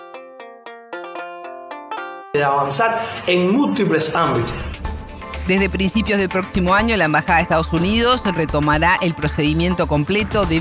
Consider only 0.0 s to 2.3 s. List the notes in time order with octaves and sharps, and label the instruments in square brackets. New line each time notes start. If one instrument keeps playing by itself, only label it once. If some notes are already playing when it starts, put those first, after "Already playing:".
Already playing: [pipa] F3 G4
C4
A#3
A#3
F3 F4
G4
F3 F4
C3
D4
A4
F3 G4